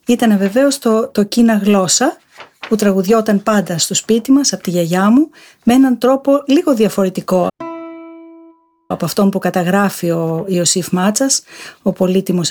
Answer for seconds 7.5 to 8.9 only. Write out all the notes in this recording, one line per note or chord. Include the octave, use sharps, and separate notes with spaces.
E4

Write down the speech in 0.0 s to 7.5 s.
ήταν βεβαίως το, το κίνα γλώσσα που τραγουδιόταν πάντα στο σπίτι μας από τη γιαγιά μου με έναν τρόπο λίγο διαφορετικό